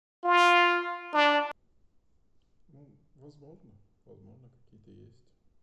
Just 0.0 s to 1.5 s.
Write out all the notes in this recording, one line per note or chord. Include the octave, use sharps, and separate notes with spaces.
F4
D4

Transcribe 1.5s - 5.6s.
Ну, возможно, возможно, какие-то есть